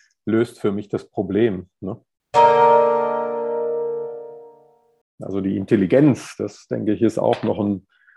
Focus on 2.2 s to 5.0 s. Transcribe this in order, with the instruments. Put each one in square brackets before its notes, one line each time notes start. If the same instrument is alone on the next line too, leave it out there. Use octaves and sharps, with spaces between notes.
[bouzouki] D3 A#3 A#4 D#5